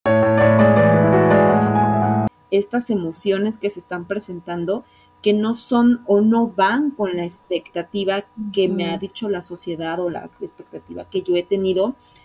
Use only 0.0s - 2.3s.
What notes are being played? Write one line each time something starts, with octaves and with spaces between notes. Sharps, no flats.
A2 C#5
A2
D5
A2 C#5
G#3 D5
E3 D5
E3 B4
E4
E3 F#4
G#3 D5
A2 F#5
G#5
A2
G#5
G#3
E5
A2 F#5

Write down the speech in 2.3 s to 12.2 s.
estas emociones que se están presentando que no son o no van con la expectativa que uh -huh. me ha dicho la sociedad o la expectativa que yo he tenido